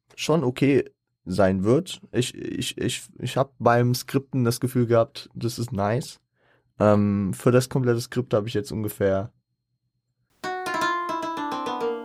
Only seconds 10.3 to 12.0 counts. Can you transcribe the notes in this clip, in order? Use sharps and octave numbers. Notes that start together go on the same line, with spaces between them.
F#4
F4
E4
F4
E4
E4
D4
C4
B3
A#3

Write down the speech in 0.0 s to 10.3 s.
schon okay sein wird. Ich, ich, ich, ich habe beim Skripten das Gefühl gehabt, das ist nice. Ähm, für das komplette Skript habe ich jetzt ungefähr